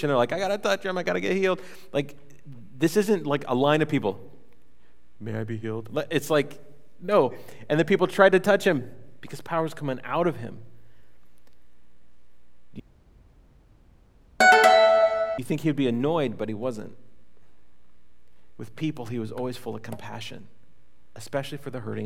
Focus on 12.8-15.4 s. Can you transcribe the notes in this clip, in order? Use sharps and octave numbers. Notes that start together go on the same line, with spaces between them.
F#5
A4
E5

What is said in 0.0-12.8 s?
and they're like, I got to touch him. I got to get healed. Like, this isn't like a line of people. May I be healed? It's like, no. And the people tried to touch him because power's coming out of him. Do